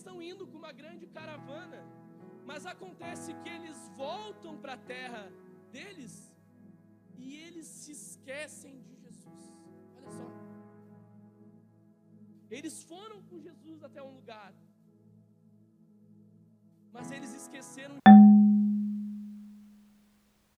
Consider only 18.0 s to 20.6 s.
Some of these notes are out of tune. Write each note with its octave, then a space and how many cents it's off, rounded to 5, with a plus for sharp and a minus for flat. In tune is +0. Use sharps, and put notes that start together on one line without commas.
G#3 +0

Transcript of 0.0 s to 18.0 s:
estão indo com uma grande caravana. Mas acontece que eles voltam para a terra deles e eles se esquecem de Jesus. Olha só. Eles foram com Jesus até um lugar, mas eles esqueceram